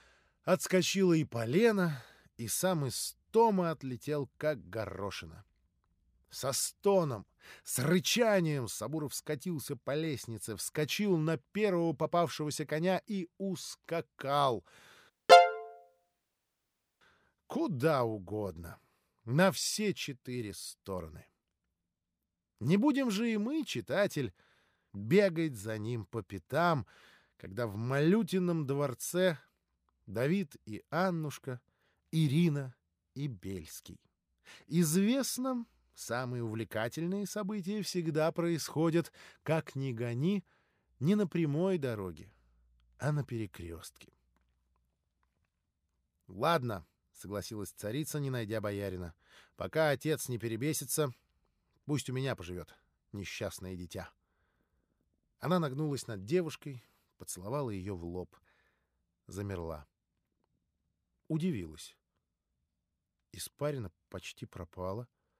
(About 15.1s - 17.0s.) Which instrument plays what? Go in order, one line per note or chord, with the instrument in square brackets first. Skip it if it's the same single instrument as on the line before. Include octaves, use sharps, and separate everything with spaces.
[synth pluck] A4 C5 F5